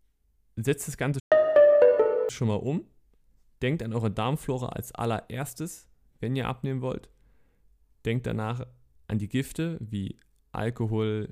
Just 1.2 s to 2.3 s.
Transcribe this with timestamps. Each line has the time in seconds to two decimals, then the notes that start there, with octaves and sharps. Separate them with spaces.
1.32 D#5
1.56 D5
1.82 B4
1.99 A4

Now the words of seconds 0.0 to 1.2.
setzt das Ganze